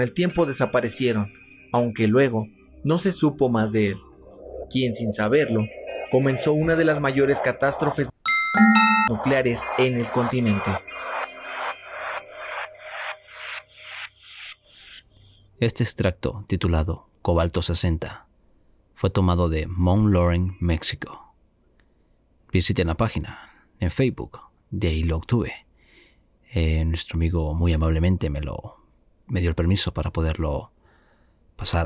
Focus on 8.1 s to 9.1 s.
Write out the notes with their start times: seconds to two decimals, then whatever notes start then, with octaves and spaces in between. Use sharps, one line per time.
8.26 E6 C7
8.55 G#3 A3 F6 A#6
8.75 A5 E6 E7